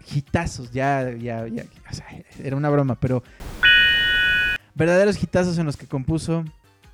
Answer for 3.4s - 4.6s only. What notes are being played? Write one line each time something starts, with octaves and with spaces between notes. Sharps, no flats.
F#6 G#6 A#6 D#7 F#7